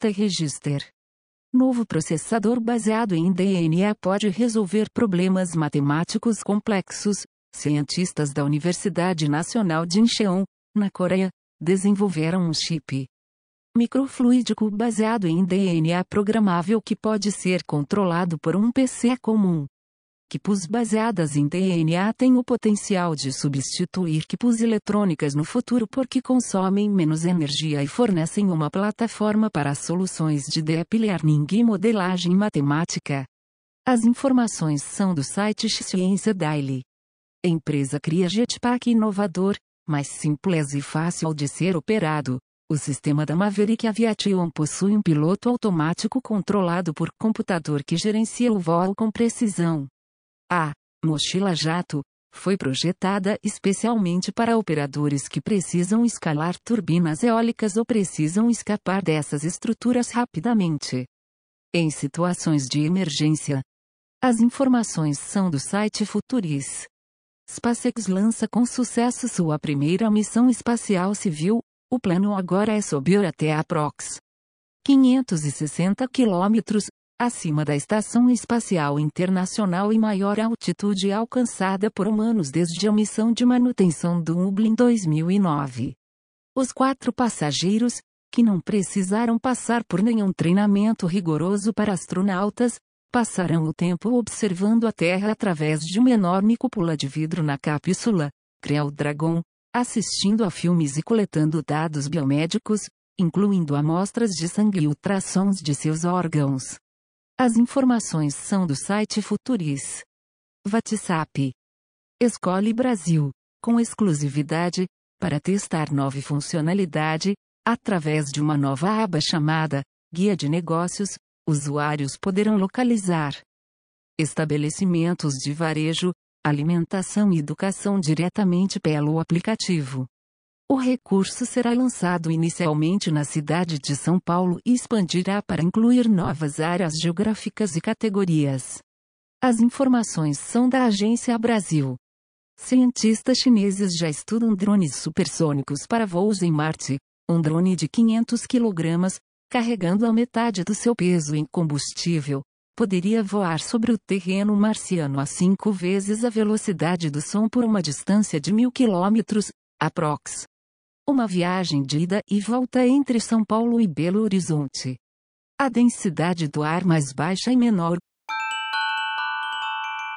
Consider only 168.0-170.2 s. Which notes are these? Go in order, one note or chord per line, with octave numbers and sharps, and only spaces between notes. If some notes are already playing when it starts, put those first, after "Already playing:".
A5 E6 G6 D7
E7
F#7
A5 C#6 F#6 G7
F#7
E7
F#7
B5 D6 F#6
G7
F#7
A5 C#6 E6 E7
D7
D7